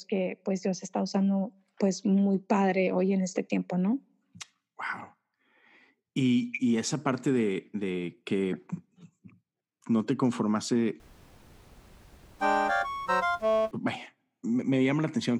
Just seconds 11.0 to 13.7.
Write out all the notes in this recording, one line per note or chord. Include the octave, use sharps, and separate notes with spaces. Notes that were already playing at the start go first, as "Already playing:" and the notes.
G#3 D4 G5
C#5 D5 F5 G5
C#6
F#3 C5 A#5 E6
F5 C6
A3